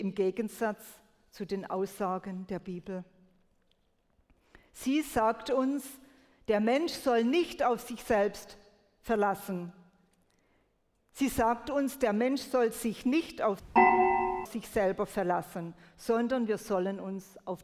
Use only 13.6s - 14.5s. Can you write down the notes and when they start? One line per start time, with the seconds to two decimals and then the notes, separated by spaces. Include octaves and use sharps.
13.76 F#4 F#5 G5 A5 A#5